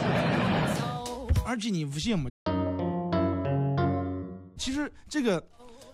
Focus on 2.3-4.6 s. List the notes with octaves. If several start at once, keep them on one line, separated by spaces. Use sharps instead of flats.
F#2 D#4
F3
F#2 E4
C#3
F#2 F4